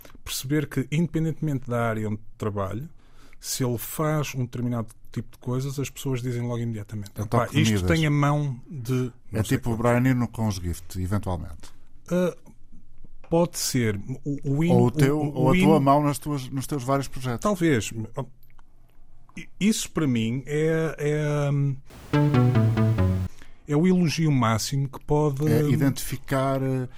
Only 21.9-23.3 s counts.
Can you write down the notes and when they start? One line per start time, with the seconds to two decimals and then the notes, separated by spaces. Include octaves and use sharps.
22.13 D3
22.34 B2
22.55 A2
22.77 A2
22.98 F#2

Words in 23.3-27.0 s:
é o elogio máximo que pode. É identificar